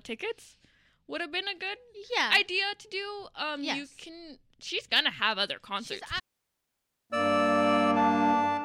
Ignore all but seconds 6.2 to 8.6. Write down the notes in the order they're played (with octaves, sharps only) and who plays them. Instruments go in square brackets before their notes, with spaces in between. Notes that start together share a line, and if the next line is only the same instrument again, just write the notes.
[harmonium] G2 A#3 [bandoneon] D5 E6
[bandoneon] D4 A5